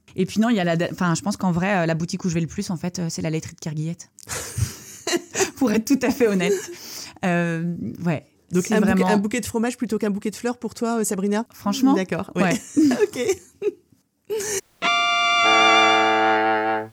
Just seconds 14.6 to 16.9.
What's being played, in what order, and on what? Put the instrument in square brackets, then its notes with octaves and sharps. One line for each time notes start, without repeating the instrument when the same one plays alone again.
[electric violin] F5 D6
[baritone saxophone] A2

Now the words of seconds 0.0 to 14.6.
Et puis non, il y a la, enfin, je pense qu'en vrai, euh, la boutique où je vais le plus, en fait, euh, c'est la laiterie de Kerguillette. pour être tout à fait honnête, ouais. Donc un, bouquet, vraiment, un bouquet de fromage plutôt qu'un bouquet de fleurs pour toi, Sabrina? Franchement, D'accord. ouais. ouais. ok.